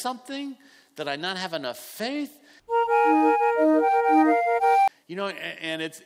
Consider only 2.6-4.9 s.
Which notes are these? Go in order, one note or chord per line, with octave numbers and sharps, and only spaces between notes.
A#4 A#5
A#4 G#5
D#4
A#4
A#4
D#4 D#5
A#4
G5
A#4
G5
D#4
A#4 F5
A#4
A#4 G5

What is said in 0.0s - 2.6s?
something? Did I not have enough faith?